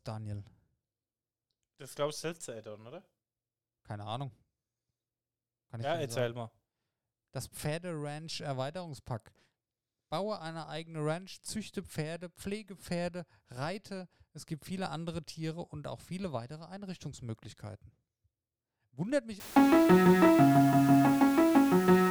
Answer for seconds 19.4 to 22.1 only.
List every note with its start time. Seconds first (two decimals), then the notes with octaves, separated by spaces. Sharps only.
19.56 C#4
19.72 E4
19.89 F#3
20.06 F#3
20.22 E4
20.38 C#3
20.55 C#3
20.73 C#3
20.88 C#3
21.05 C#4
21.21 C#4
21.38 E4
21.55 C#4
21.72 F#3
21.88 F#3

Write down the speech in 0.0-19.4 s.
Daniel. Das glaube ich, das letzte Add-on, oder? Keine Ahnung. Kann ich Ja, erzähl sagen. mal. Das Pferde-Ranch-Erweiterungspack. baue eine eigene Ranch, züchte Pferde, pflege Pferde, reite. Es gibt viele andere Tiere und auch viele weitere Einrichtungsmöglichkeiten. Wundert mich